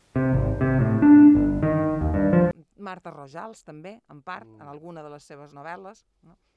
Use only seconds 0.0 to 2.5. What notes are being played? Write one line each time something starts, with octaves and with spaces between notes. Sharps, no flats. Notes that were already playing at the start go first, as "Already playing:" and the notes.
C3
G#1
C3
A2
D4
G1
D#3
D#2
G2
F3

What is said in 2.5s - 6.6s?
Marta Rojals també, en part, en alguna de les seves novel·les, no?